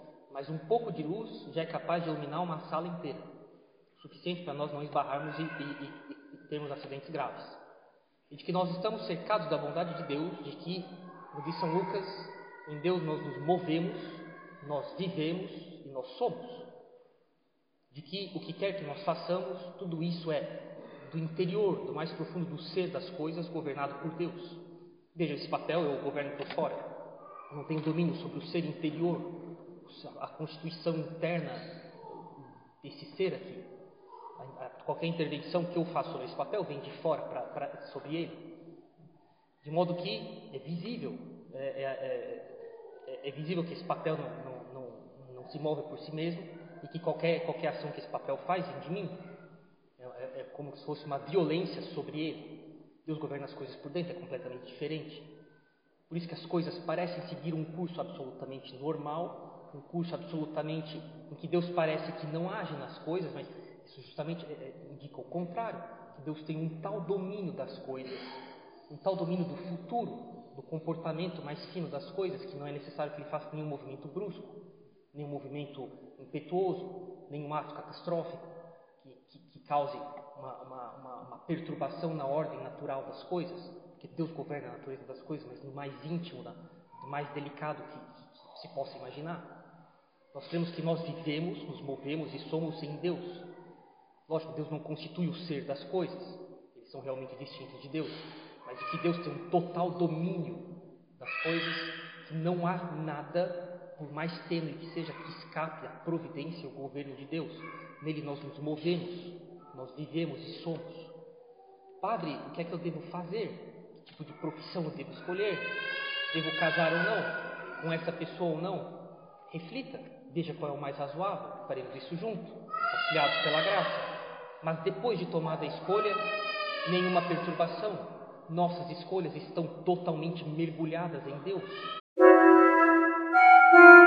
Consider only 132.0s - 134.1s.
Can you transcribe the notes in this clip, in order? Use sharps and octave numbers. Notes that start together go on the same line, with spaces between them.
E4 F#4 C5 C#5
E4
F#5 G5 F6
E4 F4 F6